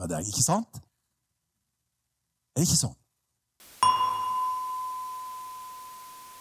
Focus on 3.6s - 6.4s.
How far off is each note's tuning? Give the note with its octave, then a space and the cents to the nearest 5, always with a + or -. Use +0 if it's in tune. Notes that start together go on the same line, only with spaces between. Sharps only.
B5 +45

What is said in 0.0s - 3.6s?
med deg. Ikke sant? Er det ikke sånn?